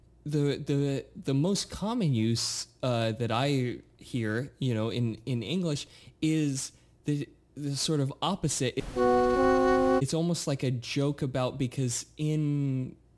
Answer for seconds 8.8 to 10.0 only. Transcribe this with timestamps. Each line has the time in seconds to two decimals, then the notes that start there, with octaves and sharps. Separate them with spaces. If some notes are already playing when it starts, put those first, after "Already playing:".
8.95 B3 F#4
9.37 C4